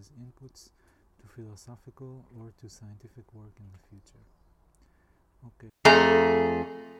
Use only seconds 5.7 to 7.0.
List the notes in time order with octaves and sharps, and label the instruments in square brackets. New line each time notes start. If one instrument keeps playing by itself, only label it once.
[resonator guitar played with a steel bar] F2 A3 G#4 A#5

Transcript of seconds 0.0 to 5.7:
as inputs to philosophical or to scientific work in the future. אוקיי.